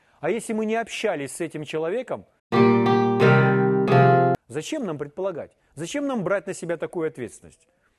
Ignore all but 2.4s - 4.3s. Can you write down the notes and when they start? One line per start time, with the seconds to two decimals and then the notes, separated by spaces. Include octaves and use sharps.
2.52 A#2 G3 G4
2.86 G4
3.20 C3 D#3 G3
3.88 C3 F3 G#4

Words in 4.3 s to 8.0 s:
Зачем нам предполагать? Зачем нам брать на себя такую ответственность?